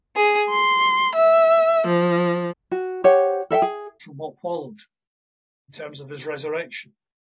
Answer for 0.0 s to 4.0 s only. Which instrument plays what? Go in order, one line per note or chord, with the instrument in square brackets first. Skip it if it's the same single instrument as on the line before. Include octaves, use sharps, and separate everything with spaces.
[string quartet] G#4
C6
E5
F3
[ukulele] F#4
G4 C5 C#5 F#5
A4 E5 F5 G5
G#4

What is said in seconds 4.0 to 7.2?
from what followed in terms of his resurrection